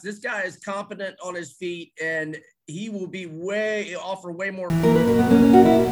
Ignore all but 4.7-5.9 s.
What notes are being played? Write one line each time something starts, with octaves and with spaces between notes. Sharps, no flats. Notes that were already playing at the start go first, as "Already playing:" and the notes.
Already playing: E3
A#3 A#4
B4
B2 A#4
B3
A#3 C#4
C#4
B2 F#4
E4